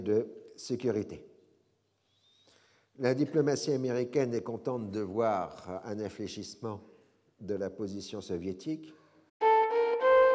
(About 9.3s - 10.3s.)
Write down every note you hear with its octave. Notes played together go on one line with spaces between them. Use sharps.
A4
A#4
C5